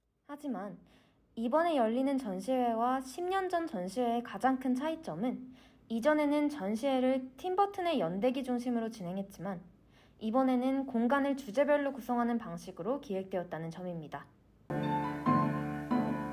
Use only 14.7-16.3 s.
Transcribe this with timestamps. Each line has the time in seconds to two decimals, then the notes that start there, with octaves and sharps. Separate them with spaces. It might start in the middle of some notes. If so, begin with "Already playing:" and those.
Already playing: D2 D3 F3
14.83 A5
15.04 B5
15.26 D2 D3 F3 C6
15.91 D2 D3 F3 B5